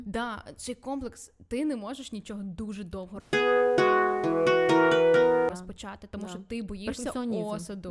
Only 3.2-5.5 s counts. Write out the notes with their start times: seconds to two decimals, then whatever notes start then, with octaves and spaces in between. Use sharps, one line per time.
3.33 B3 G#4
3.78 G#3 F#4
4.24 E3
4.47 F#4
4.69 E3 A#4
4.91 B4
5.14 B3 A#4